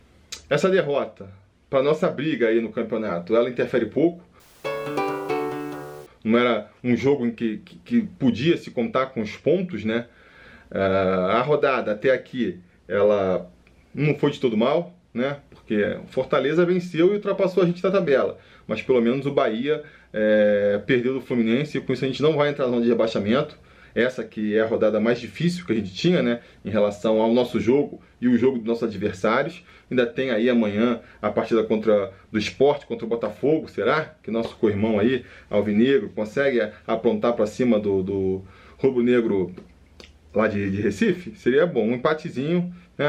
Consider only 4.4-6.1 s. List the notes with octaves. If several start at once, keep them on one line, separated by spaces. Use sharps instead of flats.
D2 A4 C#5
D3
G4 B4
D2
D3 F#4 A4
D3
D2